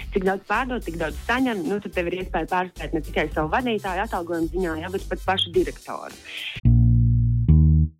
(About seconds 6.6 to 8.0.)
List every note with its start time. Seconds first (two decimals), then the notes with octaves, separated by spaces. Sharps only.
6.65 A#1
7.48 D#2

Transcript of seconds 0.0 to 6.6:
cik daudz pārdot, cik daudz saņem, nu, tad tev ir iespēja pārspēt ne tikai savu vadītāju atalgojumu ziņā, ja, bet pat pašu direktoru.